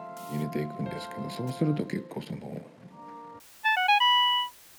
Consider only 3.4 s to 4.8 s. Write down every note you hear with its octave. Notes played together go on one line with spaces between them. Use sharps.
A5
F#5
G#5
B5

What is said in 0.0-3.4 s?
入れていくんですけどそうすると結構その